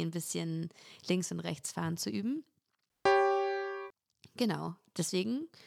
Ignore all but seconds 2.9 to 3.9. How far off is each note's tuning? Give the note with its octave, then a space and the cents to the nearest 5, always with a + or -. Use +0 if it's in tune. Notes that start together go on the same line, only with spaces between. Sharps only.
G4 +0 C#5 +0 B5 +5